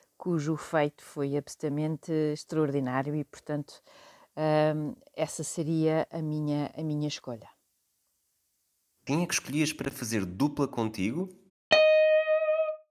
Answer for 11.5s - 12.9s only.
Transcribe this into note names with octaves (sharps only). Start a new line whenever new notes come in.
D#5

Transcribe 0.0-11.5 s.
cujo feito foi absolutamente extraordinário e, portanto, uh, essa seria a minha, a minha escolha. Quem é que escolhias para fazer dupla contigo